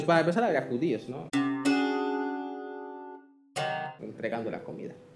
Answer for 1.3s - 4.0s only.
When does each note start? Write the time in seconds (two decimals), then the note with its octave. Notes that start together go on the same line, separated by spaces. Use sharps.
1.33 C3 C#4
1.65 C#4 D4 F#4 G#4
3.56 C3 D#3 F#3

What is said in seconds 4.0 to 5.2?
Entregando la comida.